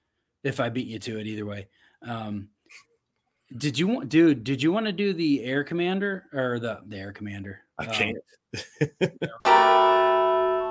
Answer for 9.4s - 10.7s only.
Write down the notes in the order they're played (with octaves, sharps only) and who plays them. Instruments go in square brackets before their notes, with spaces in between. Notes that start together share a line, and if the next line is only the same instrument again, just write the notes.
[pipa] A3 G4 A#4 [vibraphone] F#4 E5 B5